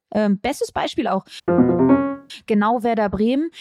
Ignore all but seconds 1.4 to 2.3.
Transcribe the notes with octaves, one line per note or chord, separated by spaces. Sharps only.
F3
B2
F3
C3
C#4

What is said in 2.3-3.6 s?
genau Werder Bremen.